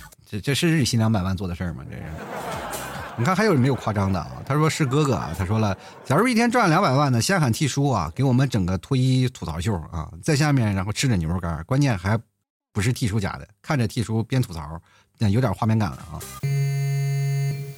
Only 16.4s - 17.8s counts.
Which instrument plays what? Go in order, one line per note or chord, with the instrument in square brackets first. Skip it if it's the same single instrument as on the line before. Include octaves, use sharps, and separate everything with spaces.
[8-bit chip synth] C#3